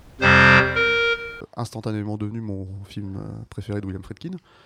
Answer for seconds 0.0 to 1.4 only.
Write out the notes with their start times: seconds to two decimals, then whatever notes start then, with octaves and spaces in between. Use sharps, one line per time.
0.21 F2 C3 G3 C4 C5
0.75 A#4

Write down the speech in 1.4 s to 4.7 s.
instantanément devenu mon film euh, préféré de William Friedkin,